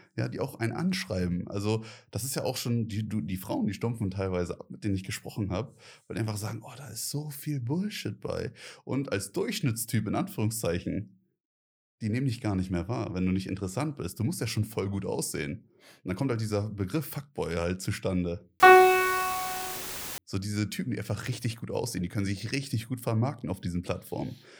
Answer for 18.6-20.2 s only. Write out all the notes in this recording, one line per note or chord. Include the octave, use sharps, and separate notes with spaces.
F#4